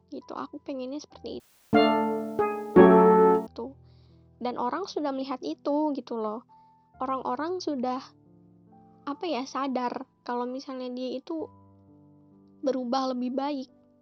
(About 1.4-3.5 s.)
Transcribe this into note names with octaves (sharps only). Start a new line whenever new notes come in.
A3 D4 F5
G#4
F#3 A3 C#4 F4 G4 A4 C#5